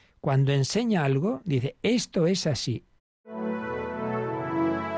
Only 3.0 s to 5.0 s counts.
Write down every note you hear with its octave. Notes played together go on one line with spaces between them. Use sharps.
A2 F#3 A3 B4
E2 B2 A3
B2 F#3 A3 A4
F#2 C#3 E3 E4
F#2 E3 A3